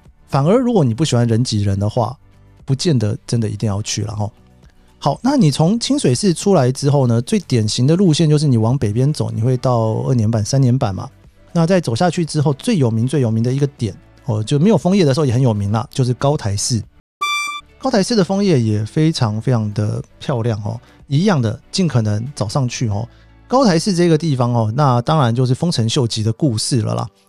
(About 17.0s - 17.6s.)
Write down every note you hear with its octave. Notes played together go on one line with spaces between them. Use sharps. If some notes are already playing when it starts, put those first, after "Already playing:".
D6